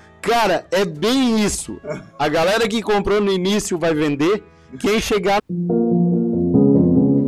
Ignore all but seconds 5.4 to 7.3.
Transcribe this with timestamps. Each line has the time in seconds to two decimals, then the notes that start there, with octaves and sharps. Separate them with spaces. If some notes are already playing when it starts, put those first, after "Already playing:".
5.49 F3
5.69 A#3 F4
5.91 F3
6.11 A#3 F4
6.33 F2
6.54 C#3 G#3 B3
6.75 F2
6.95 C#3 G#3 B3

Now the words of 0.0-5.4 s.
cara, é bem isso. A galera que comprou no início vai vender, quem chegar